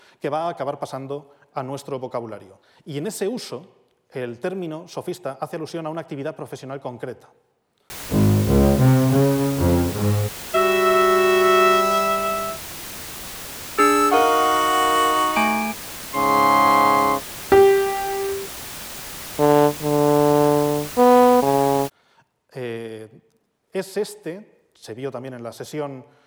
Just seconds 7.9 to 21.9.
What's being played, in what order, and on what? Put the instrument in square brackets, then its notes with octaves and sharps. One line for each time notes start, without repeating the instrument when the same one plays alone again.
[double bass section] G#1
C#2
C3
C#3
F2
G#2
[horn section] G3 E5 [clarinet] F#4
[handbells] D4 G#4 [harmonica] E6
[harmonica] D#4 F#4 [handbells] A#4 F5 F#5
[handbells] A3 G#5 D7
[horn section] G#2 C#3 C6
[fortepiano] G4
[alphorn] D3
D3
B3
C#3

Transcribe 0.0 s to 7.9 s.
que va a acabar pasando a nuestro vocabulario. Y en ese uso, el término sofista hace alusión a una actividad profesional concreta.